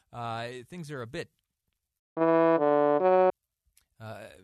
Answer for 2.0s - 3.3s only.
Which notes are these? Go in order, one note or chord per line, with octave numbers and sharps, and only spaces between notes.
E3
D3
F#3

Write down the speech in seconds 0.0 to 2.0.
Uh, things are a bit,